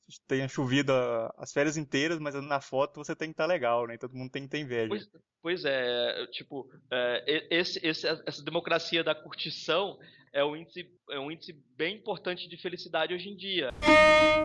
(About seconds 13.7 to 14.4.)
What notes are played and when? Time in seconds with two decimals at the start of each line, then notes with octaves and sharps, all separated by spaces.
13.84 D#4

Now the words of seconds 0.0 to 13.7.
tenha chovido as férias inteiras, mas na foto você tem que estar tá legal, né? Todo mundo tem que ter inveja. Pois, pois é, tipo, é, esse, esse, essa democracia da curtição é um, índice, é um índice bem importante de felicidade hoje em dia.